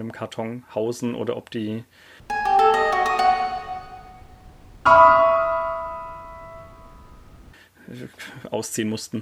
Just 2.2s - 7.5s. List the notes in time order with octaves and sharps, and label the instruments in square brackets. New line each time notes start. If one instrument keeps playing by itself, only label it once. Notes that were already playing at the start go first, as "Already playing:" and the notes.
[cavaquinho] G#5
G4
A4
D#5
F#4
D#6
F#5
[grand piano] E5 B5 C#6 D#6 F6